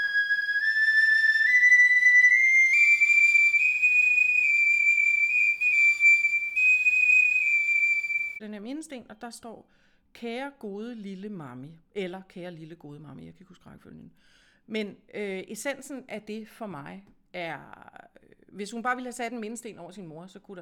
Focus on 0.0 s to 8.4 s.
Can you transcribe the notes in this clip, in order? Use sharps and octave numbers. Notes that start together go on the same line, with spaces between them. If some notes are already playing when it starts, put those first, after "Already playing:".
Already playing: G#6
A6
B6
C7
D7
D#7
D7
D#7
D7
D#7
D7
D#7
D7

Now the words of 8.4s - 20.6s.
den her mindesten, og der står, kære gode lille mami, eller kære lille gode mami, jeg kan ikke huske rækkefølgen. Men øh, essensen af det for mig er, øh, hvis hun bare ville have sat en mindesten over sin mor, så kunne der